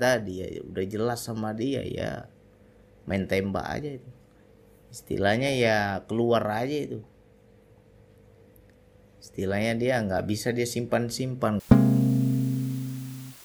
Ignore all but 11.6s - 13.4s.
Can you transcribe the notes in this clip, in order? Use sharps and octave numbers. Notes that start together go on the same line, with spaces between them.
C3 G#3 A#3